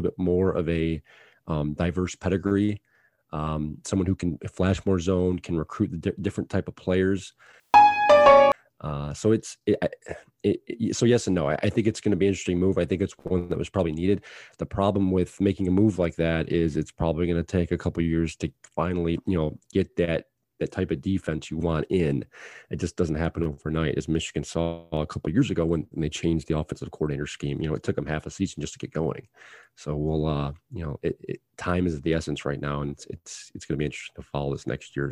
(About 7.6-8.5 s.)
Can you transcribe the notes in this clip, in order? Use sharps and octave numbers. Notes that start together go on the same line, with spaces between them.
G#5
D5
C#5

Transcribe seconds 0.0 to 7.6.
bit more of a um, diverse pedigree, um, someone who can flash more zone, can recruit the di- different type of players.